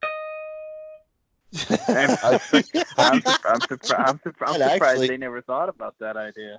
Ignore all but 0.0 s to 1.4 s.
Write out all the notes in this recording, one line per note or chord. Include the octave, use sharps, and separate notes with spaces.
D#5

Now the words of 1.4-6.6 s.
I'm, I'm, surpri- I'm, surpri- I'm, surprised. I'm surprised actually- they never thought about that idea.